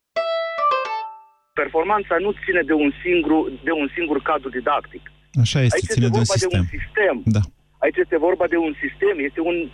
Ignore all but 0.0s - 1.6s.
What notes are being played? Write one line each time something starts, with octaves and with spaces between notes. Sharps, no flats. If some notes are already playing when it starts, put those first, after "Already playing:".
E5
D5
C5
A4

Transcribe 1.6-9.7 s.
performanța nu ține de un singur, de un singur cadru didactic. Așa este, Aici ține este de un vorba sistem. de un sistem. Da. Aici este vorba de un sistem, este un,